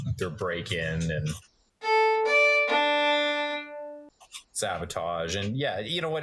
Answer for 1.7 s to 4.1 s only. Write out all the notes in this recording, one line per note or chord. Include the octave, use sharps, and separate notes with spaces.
A4
D5
D4